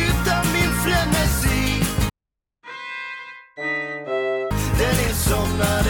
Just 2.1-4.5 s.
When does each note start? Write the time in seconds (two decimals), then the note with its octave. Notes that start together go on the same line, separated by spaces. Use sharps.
2.65 B4 C5
3.58 D3 D#4 B6
4.06 C3 E5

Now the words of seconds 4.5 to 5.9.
Den insomnade